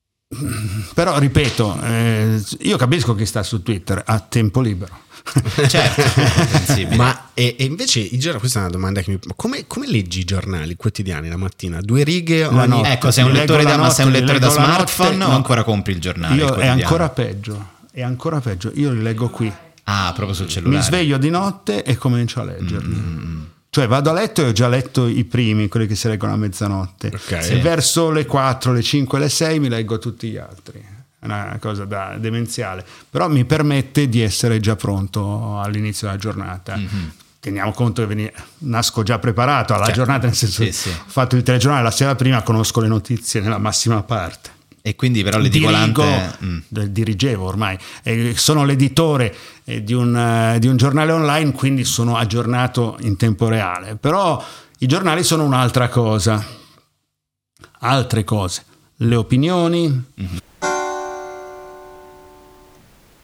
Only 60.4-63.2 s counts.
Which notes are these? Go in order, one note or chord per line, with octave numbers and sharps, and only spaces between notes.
D4 F#4 C5 F5 G5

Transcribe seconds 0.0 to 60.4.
però ripeto, eh, io capisco chi sta su Twitter a tempo libero. Certo. Ma e, e invece i giornali, questa è una domanda che mi. Come, come leggi i giornali quotidiani la mattina? Due righe La ogni. notte. Ecco, sei un lettore da, la ma sei un notte, li lettore da smartphone notte, o no. ancora compri il giornale? il Io, è ancora peggio, è ancora peggio. Io li leggo qui. Ah, proprio sul cellulare. Mi sveglio di notte e comincio a leggerli. Mm, Cioè vado a letto e ho già letto i primi, quelli che si leggono a mezzanotte. Ok. E verso le 4, le 5, le 6 mi leggo tutti gli altri. È una cosa da demenziale. Però mi permette di essere già pronto all'inizio della giornata. Mhm. Teniamo conto che veni- nasco già preparato alla Certo. giornata, nel senso Sì, che sì. ho fatto il telegiornale la sera prima, conosco le notizie nella massima parte E quindi però dirigo, l'edicolante... Mm. dirigevo ormai, Eh, sono l'editore eh, di un, eh, di un giornale online, quindi sono aggiornato in tempo reale. Però i giornali sono un'altra cosa, altre cose, le opinioni,